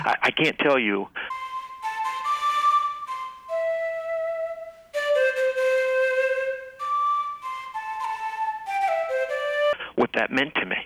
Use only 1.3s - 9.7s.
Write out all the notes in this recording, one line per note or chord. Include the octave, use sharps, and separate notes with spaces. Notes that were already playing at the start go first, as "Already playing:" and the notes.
Already playing: C6
A5
C6
D6
C6
E5
D5
C5
C5
C5
D6
C6
A5
C6
A5
G5
G5
E5
C5
D5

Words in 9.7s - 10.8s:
what that meant to me.